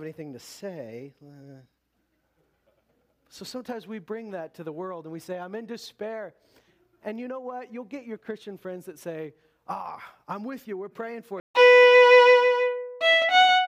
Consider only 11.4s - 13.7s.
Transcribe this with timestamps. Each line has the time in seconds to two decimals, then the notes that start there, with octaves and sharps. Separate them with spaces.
11.56 B4
13.02 E5
13.31 F#5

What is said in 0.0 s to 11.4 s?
anything to say. So sometimes we bring that to the world and we say, I'm in despair. And you know what? You'll get your Christian friends that say, Ah, I'm with you, we're praying for